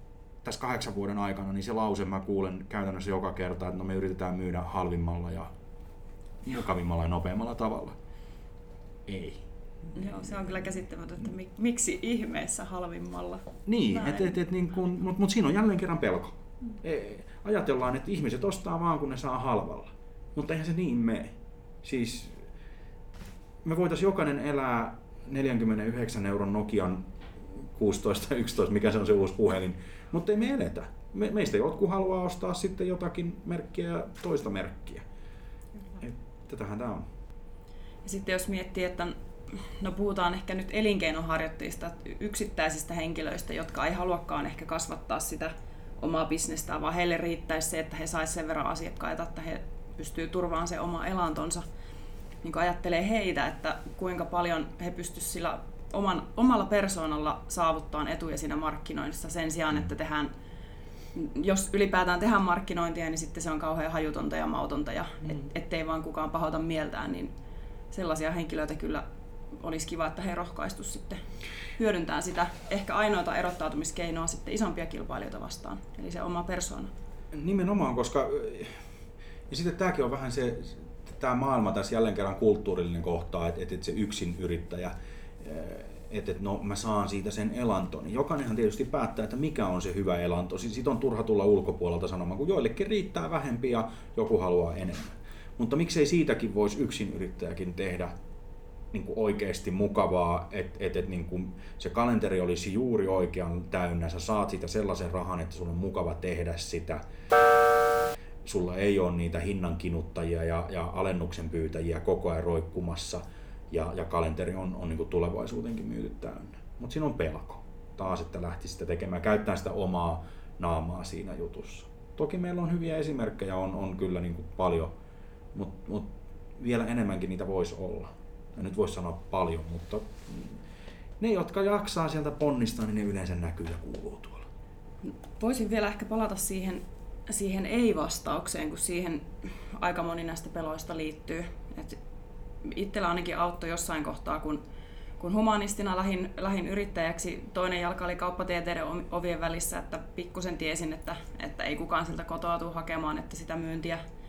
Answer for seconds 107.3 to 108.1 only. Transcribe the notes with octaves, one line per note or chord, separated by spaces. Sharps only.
A#4 D5 F#5 D6 E6 G6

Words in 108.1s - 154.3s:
sulla ei ole niitä hinnankinuttajia ja, ja alennuksen pyytäjiä koko ajan roikkumassa, ja, ja kalenteri on, on niin tulevaisuutenkin myyty täynnä. Mutta siinä on pelko taas, että lähtisi sitä tekemään, käyttää sitä omaa naamaa siinä jutussa. Toki meillä on hyviä esimerkkejä, on, on kyllä niin kuin paljon, mutta mut vielä enemmänkin niitä voisi olla. Ja nyt voisi sanoa paljon, mutta ne, jotka jaksaa sieltä ponnistaa, niin ne yleensä näkyy ja kuuluu tuolla. Voisin vielä ehkä palata siihen, siihen ei-vastaukseen, kun siihen aika moni näistä peloista liittyy. Et itsellä ainakin auttoi jossain kohtaa, kun kun humanistina lähin, lähin yrittäjäksi, toinen jalka oli kauppatieteiden ovien välissä, että pikkusen tiesin, että, että ei kukaan siltä kotoa tule hakemaan, että sitä myyntiä,